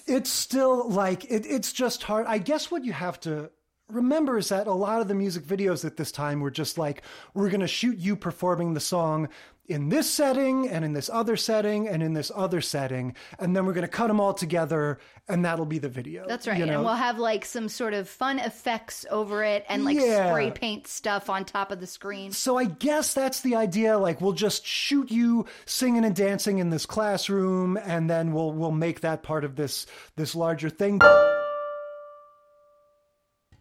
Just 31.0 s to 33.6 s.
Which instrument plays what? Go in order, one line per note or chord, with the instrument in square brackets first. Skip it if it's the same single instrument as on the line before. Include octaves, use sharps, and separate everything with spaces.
[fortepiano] D5 F6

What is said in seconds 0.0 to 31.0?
it's still like it, it's just hard. I guess what you have to remembers that a lot of the music videos at this time were just like, we're going to shoot you performing the song in this setting and in this other setting and in this other setting. And then we're going to cut them all together and that'll be the video. That's right. you know? And we'll have like some sort of fun effects over it and like Yeah. spray paint stuff on top of the screen. So I guess that's the idea. Like we'll just shoot you singing and dancing in this classroom, and then we'll we'll make that part of this this larger thing.